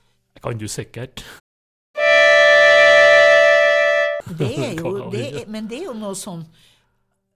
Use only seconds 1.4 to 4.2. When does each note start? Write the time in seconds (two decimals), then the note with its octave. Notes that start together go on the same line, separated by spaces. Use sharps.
1.99 D5 E5